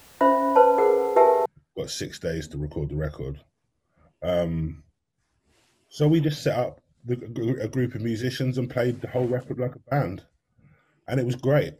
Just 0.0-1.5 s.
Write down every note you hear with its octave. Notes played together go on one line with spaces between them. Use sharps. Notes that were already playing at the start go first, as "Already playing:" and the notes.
C#4 C5 E5 B5
B4 C5 A5
G#4 A#4 F#5
G4 A#4 B4 E5 G#5 A5